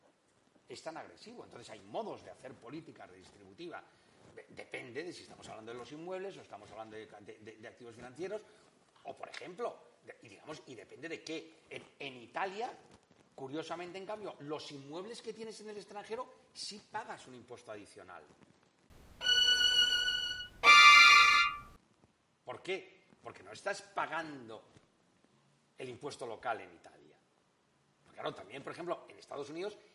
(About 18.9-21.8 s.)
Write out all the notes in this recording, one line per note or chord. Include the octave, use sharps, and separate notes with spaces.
F#6
D6 D#6 F6 A6 B6 C7